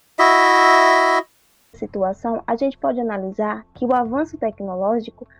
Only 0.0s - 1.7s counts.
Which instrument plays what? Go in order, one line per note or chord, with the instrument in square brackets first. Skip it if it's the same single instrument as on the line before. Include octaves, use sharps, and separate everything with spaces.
[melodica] E4 F#4 D#5 E5